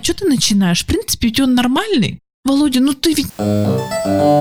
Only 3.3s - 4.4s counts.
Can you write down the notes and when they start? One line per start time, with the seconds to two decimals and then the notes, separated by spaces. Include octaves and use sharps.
3.39 G#2
3.65 C2
3.78 A5
3.91 E5
4.05 G2
4.19 D3